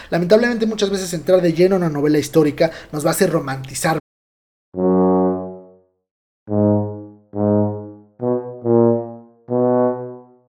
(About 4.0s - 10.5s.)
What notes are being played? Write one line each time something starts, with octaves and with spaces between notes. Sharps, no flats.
F#2
G#2
G#2
B2
A#2
B2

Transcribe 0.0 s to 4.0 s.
Lamentablemente muchas veces entrar de lleno a una novela histórica nos va a hacer romantizar